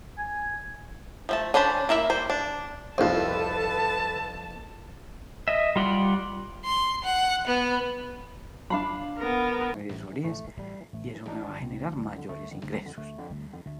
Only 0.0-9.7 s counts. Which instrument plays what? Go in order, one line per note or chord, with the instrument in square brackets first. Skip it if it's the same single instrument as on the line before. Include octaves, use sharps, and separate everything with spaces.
[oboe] G#5
[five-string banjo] F3 A3 A5
C#4 D4 C5 A5 B5
A#3 E4 A#4 E5
G3 A#3 C5
D4
[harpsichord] C2 F2 [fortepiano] F3 C4 [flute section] A4 B4 [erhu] A5
[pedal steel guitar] D#5 E5
G3 F4 D5 F#5
[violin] C6
F#5
B3
[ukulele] D4 F5 B5
[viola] B3 A#4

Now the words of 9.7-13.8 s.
revisorías y eso me va a generar mayores ingresos.